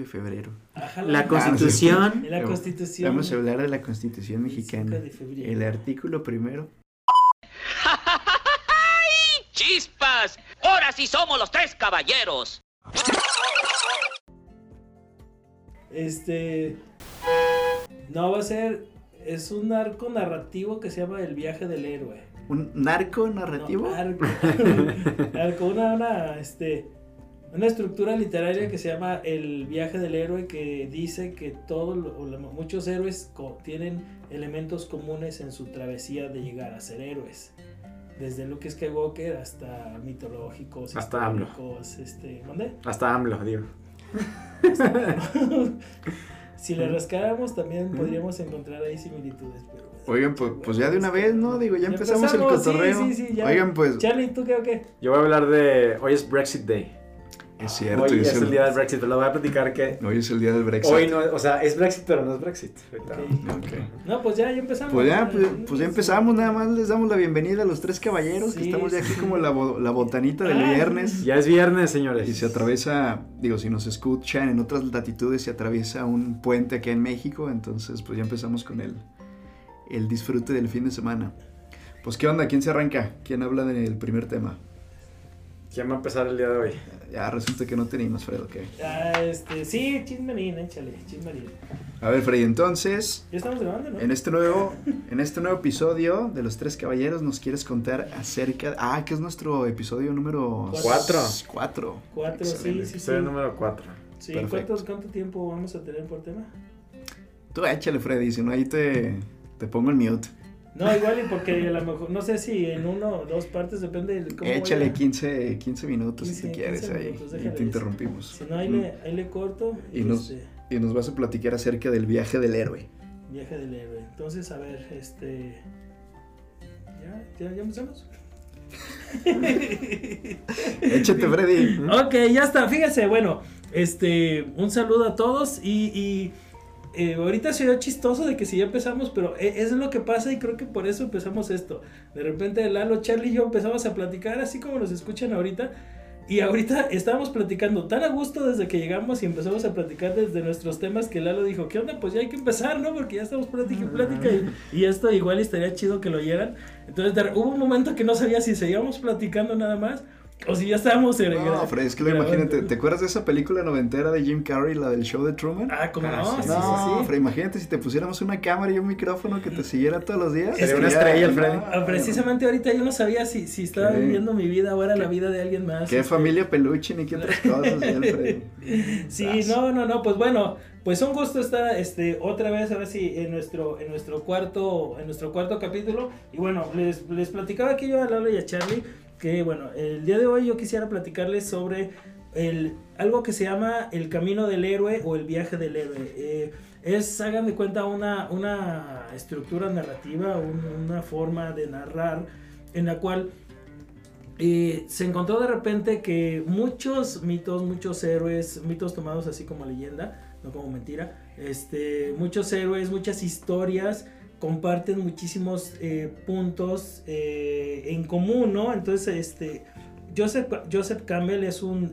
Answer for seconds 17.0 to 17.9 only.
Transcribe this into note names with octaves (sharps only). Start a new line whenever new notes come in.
B4 G#5